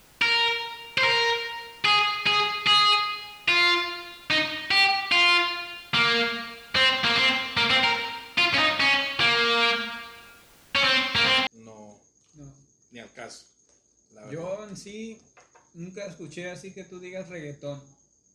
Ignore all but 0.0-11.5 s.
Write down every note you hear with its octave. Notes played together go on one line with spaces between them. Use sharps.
A#4
C5
A#4
G#4
G#4
G#4
F4
D#4
G4
F4
A#3
C4
A#3
C4
A#3
C4
A#4
F4
C#4
D#4
C#4
A#3
C#4
C4
A#3
C4